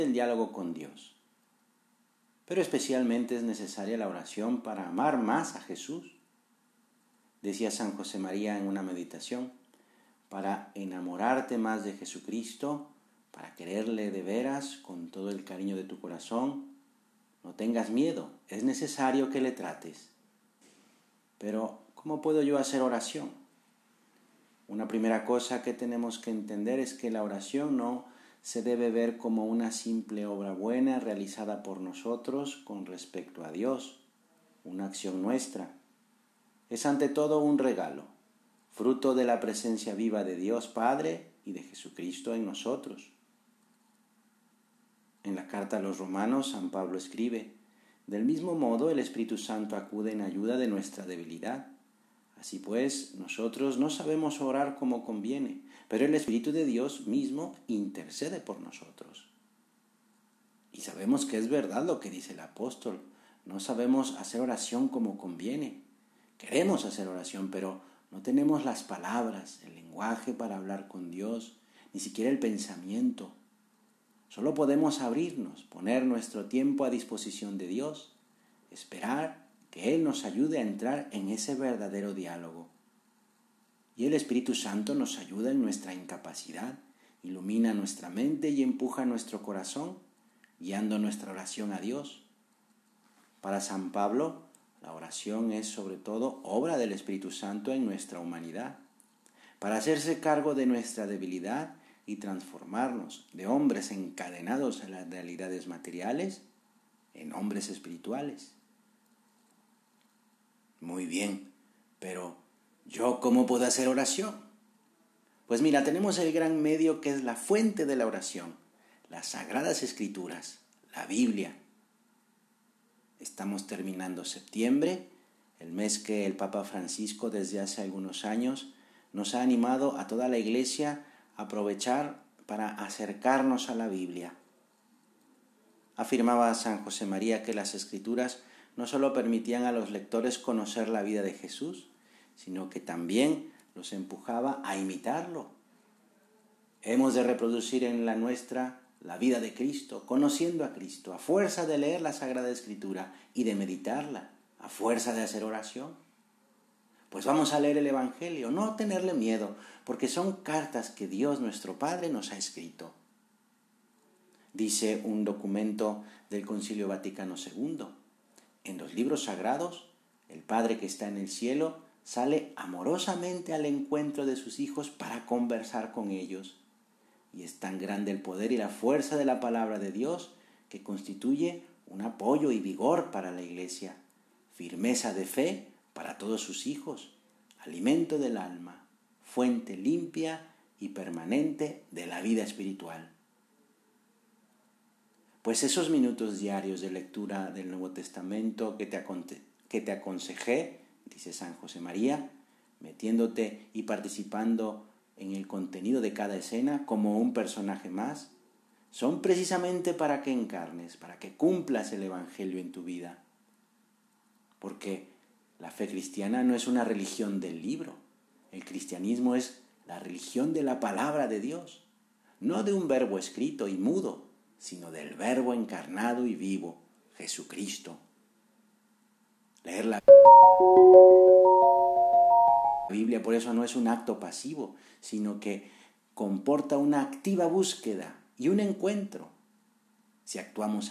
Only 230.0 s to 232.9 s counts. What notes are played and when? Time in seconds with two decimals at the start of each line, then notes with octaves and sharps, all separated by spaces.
230.08 C#5
230.25 A#5
230.43 F#5
230.60 F#4
230.77 F#4
230.94 C#5
231.11 F#4
231.28 C#5
231.45 A#5
231.62 F5
231.79 F5
231.96 F5
232.13 F5
232.30 A#5
232.48 G#5
232.65 G#5